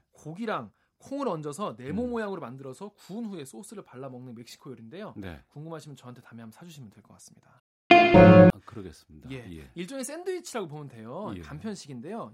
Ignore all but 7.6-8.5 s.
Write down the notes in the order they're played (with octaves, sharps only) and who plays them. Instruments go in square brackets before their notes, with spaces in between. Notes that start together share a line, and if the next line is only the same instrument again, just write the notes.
[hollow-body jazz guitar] F4
[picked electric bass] G#2 F3 [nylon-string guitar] F#3 [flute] C#5